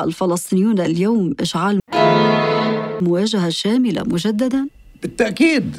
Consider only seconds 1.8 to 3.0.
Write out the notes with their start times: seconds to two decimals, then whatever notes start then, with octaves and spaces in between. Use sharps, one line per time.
1.92 D#3 F3 A3 B3 F4 G#4 E5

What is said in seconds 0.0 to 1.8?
الفلسطينيون اليوم إشعال